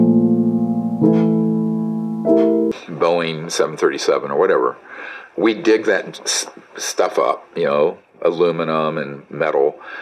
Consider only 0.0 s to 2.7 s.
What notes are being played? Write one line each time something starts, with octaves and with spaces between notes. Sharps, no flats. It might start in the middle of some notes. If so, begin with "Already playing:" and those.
Already playing: A#2 F3 A3
E3 A3 E4
A3 E4 G4 A#4 E5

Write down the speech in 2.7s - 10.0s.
Boeing 737 or whatever, we dig that s- stuff up, you know, aluminum and metal.